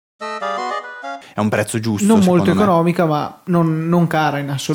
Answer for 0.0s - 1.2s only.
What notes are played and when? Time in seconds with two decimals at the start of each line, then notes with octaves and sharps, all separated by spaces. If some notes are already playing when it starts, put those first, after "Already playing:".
0.21 A3 D#5 E6
0.41 G3 G#4 D5 F5
0.57 B3 F#4 C6
0.70 G#4 D5 D#5
0.83 B4
1.03 C#4 F5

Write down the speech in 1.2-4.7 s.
è un prezzo giusto. Non molto me. economica, ma non, non, cara in assoluto.